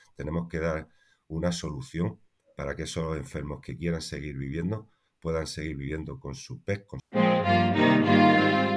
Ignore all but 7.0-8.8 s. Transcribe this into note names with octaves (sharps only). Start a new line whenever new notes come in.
A#2 F3 G#3 C4
G2 F3 A#3 F4
C3 D#3 G3 A#3 D#4
G#2 D#3 G3 A#3 F4
G#2 G3 C4